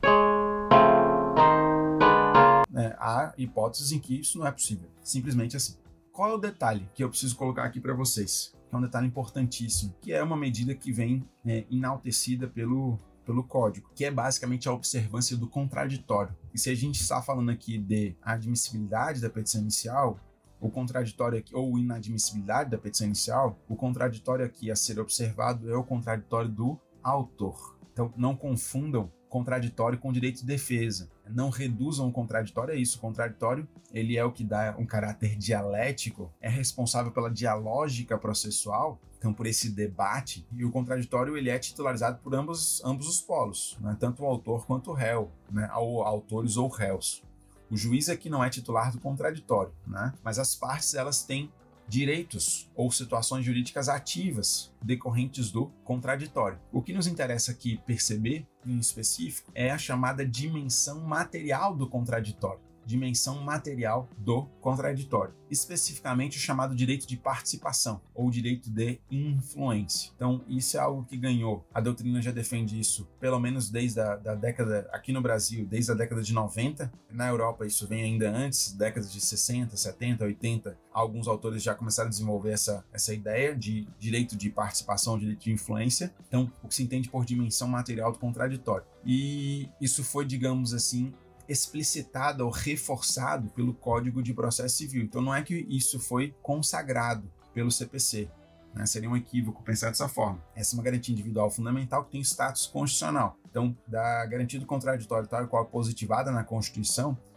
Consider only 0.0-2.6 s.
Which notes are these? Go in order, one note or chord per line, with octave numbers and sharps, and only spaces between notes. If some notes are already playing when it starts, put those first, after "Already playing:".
G#3 G#4 C#5
C#3 F3 A3 C4
D#3 D#4 C5
D3 G#3 D4 B4
C#3 A#3 F4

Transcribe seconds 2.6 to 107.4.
Né? Há hipóteses em que isso não é possível, simplesmente assim. Qual é o detalhe que eu preciso colocar aqui para vocês? Que é um detalhe importantíssimo, que é uma medida que vem é, enaltecida pelo pelo código, que é basicamente a observância do contraditório. E se a gente está falando aqui de admissibilidade da petição inicial, o contraditório aqui, ou inadmissibilidade da petição inicial, o contraditório aqui a ser observado é o contraditório do autor. Então não confundam contraditório com direito de defesa. Não reduzam o contraditório a isso. O contraditório, ele é o que dá um caráter dialético, é responsável pela dialógica processual, então por esse debate, e o contraditório ele é titularizado por ambos, ambos os polos, né? tanto o autor quanto o réu, né? ou autores ou réus. O juiz aqui não é titular do contraditório, né? mas as partes elas têm direitos ou situações jurídicas ativas decorrentes do contraditório. O que nos interessa aqui perceber, em específico, é a chamada dimensão material do contraditório dimensão material do contraditório, especificamente o chamado direito de participação ou direito de influência. Então, isso é algo que ganhou. A doutrina já defende isso, pelo menos desde a da década, aqui no Brasil, desde a década de 90. Na Europa, isso vem ainda antes, décadas de 60, 70, 80. Alguns autores já começaram a desenvolver essa, essa ideia de direito de participação, direito de influência. Então, o que se entende por dimensão material do contraditório. E isso foi, digamos assim, explicitado ou reforçado pelo Código de Processo Civil. Então não é que isso foi consagrado pelo CPC. Né? Seria um equívoco pensar dessa forma. Essa é uma garantia individual fundamental que tem status constitucional. Então, da garantia do contraditório tal qual positivada na Constituição,